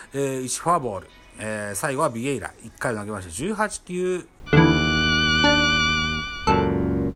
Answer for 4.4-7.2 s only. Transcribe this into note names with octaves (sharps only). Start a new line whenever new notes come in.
D#2 D3 E3 D6 F#6
D4
C#2 F#2 A#2 A4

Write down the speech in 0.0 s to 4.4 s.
えー、1フォアボール。えー、最後はビエイラ。1回投げました18球。